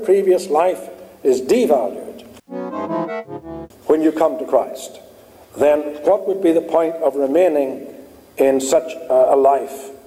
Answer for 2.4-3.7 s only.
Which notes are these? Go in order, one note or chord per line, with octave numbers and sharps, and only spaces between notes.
F#3 B3 C#4
G2 A3 C#4 D#4 C5
E3 F3 G#3 A3 D#4 E4
A3 A#4 E5 F#5
G#2 C#3 F3
D2 E3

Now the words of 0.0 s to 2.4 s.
previous life is devalued